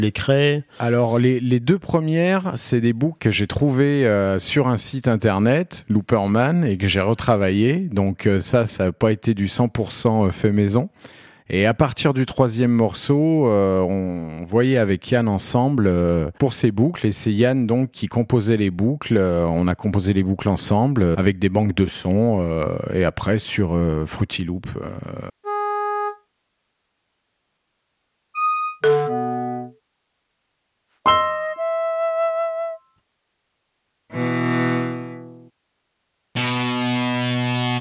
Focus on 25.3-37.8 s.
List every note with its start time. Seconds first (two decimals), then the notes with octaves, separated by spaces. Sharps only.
25.46 G#4
28.36 D#6
28.84 D3 A4
29.08 B2 B3
31.06 D#5 C6 E6 G7
31.57 E5
34.12 B2 E3
36.36 B2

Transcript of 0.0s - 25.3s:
les crées? Alors les, les deux premières, c'est des boucles que j'ai trouvées sur un site internet, Looperman, et que j'ai retravaillé. Donc ça, ça n'a pas été du 100% fait maison. Et à partir du troisième morceau, euh, on voyait avec Yann ensemble euh, pour ces boucles. Et c'est Yann donc qui composait les boucles. Euh, on a composé les boucles ensemble avec des banques de sons et après sur Fruity Loop.